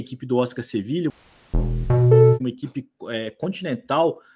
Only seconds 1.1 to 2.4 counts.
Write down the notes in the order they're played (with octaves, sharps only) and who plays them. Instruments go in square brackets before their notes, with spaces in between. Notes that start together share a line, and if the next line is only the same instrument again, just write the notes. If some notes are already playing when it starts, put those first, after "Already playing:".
[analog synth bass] E1
B2
[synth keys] A4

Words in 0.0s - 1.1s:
equipe do Oscar Sevilla,